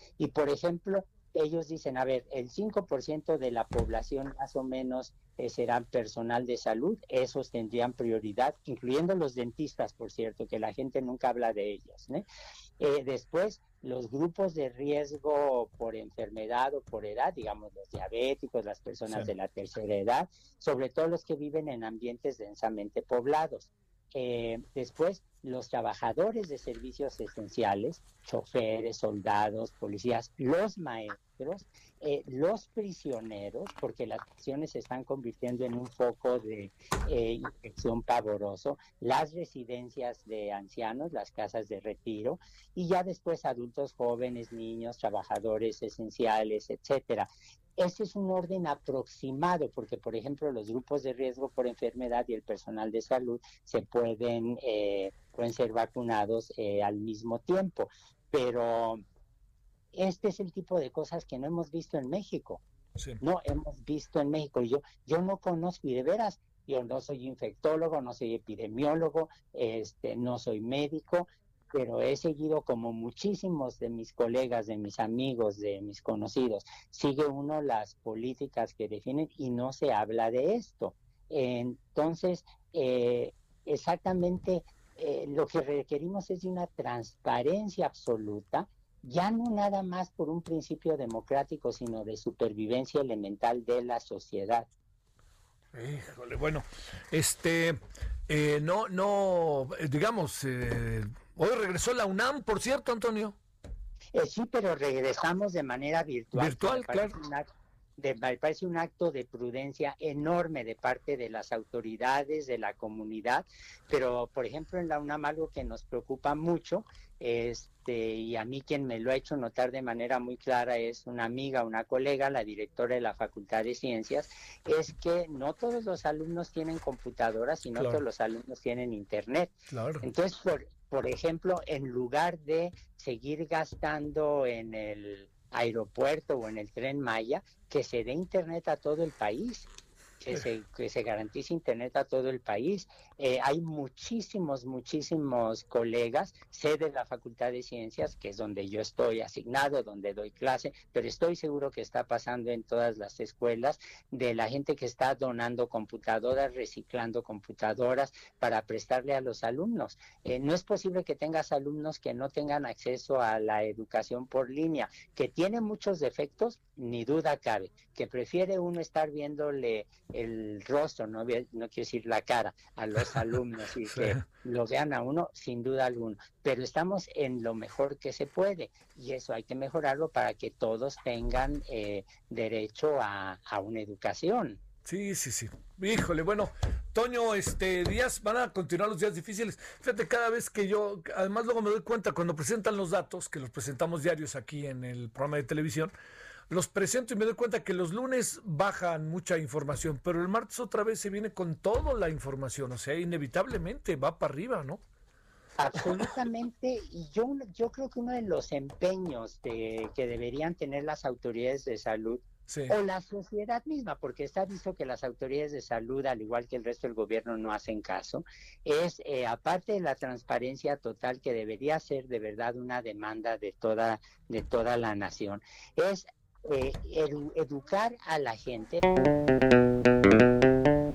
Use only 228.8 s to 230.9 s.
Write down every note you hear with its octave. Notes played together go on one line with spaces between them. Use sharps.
F#3
C3
D3
C3
C3
B2
B2
G2
A2
B2
C3
D3